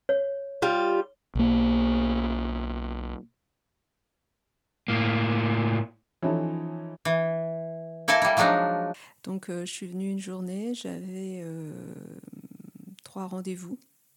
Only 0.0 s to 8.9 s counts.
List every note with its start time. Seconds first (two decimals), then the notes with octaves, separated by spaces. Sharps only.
0.09 C#5
0.62 G3 F4
1.35 B1 A#3
4.88 A2 A#3
6.22 E3 F3 C#4 D#4 E4 A4
7.05 E3
8.08 A#3 E4 A4 A#4 G#5 A5
8.22 G3 E4
8.37 F3 F#3 G#3 D4 D#4